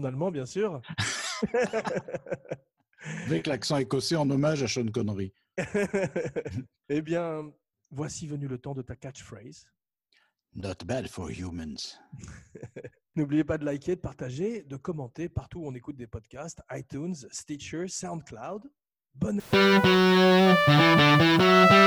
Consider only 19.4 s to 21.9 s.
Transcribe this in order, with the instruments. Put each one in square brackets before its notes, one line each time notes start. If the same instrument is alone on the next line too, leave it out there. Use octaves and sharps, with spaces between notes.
[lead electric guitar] G3 [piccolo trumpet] B4
[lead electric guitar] F#3
[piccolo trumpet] C#5
D5
[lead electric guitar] D3
[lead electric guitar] E3 [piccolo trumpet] D5
[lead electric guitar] D3
E3
[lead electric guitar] F#3 [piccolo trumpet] E5
[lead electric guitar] G3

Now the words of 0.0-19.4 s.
en allemand, bien sûr. Avec l'accent écossais en hommage à Sean Connery. eh bien, voici venu le temps de ta catchphrase. Not bad for humans. N'oubliez pas de liker, de partager, de commenter partout où on écoute des podcasts, iTunes, Stitcher, SoundCloud. Bonne